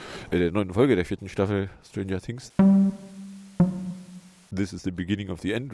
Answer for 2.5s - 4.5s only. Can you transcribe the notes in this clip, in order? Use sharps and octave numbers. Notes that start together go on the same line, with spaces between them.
G3
F#3